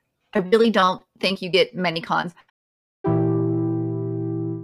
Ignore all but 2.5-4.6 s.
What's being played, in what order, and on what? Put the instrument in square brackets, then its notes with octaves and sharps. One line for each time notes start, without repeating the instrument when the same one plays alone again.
[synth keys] A#2 E3 E4 G4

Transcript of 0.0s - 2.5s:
I really don't think you get many cons.